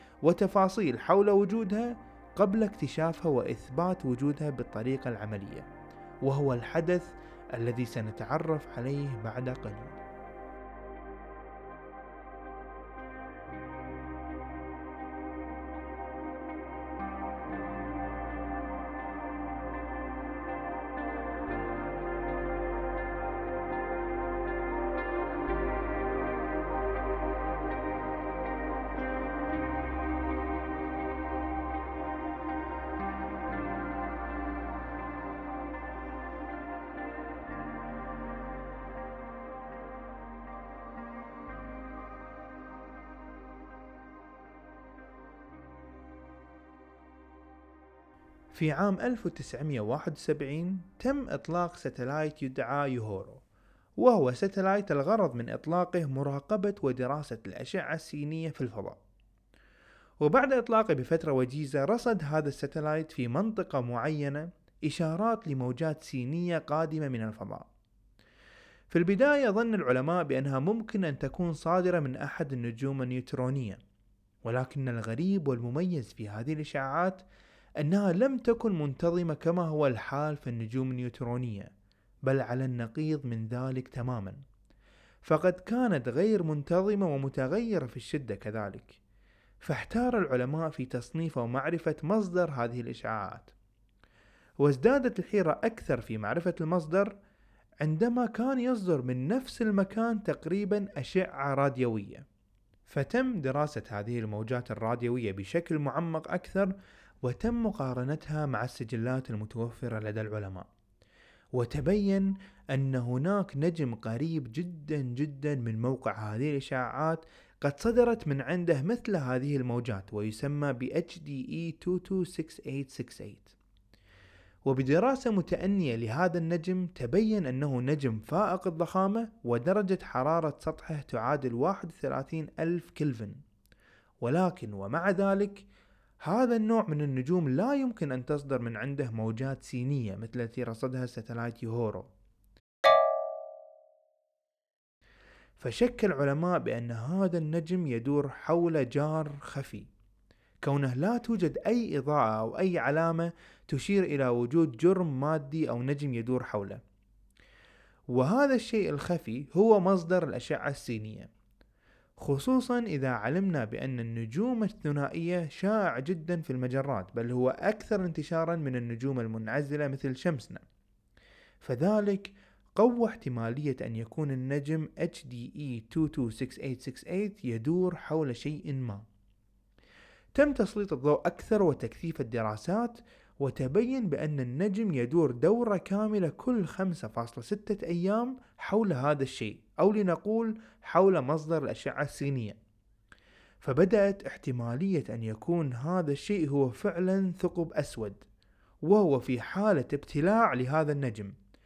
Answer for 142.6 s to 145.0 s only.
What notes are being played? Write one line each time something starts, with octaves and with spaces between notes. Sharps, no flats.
C#5 D#5 E5 F#5 G#5 D6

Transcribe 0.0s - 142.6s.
وتفاصيل حول وجودها قبل اكتشافها وإثبات وجودها بالطريقة العملية وهو الحدث الذي سنتعرف عليه بعد قليل. في عام 1971 تم إطلاق satellite يدعى يوهورو وهو satellite الغرض من إطلاقه مراقبة ودراسة الأشعة السينية في الفضاء. وبعد إطلاقه بفترة وجيزة رصد هذا ال satellite في منطقة معينة إشارات لموجات سينية قادمة من الفضاء. في البداية ظن العلماء بأنها ممكن أن تكون صادرة من أحد النجوم النيوترونية ولكن الغريب والمميز في هذه الإشعاعات أنها لم تكن منتظمة كما هو الحال في النجوم النيوترونية بل على النقيض من ذلك تماما. فقد كانت غير منتظمة ومتغيرة في الشدة كذلك. فاحتار العلماء في تصنيف ومعرفة مصدر هذه الإشعاعات وازدادت الحيرة أكثر في معرفة المصدر عندما كان يصدر من نفس المكان تقريبا أشعة راديوية. فتم دراسة هذه الموجات الراديوية بشكل معمق أكثر وتم مقارنتها مع السجلات المتوفرة لدى العلماء. وتبين أن هناك نجم قريب جدا جدا من موقع هذه الإشعاعات قد صدرت من عنده مثل هذه الموجات ويسمى ب HDE 226868 وبدراسة متأنية لهذا النجم تبين أنه نجم فائق الضخامة ودرجة حرارة سطحه تعادل 31 ألف كلفن. ولكن ومع ذلك هذا النوع من النجوم لا يمكن أن تصدر من عنده موجات سينية مثل التي رصدها ستلايت يوهورو.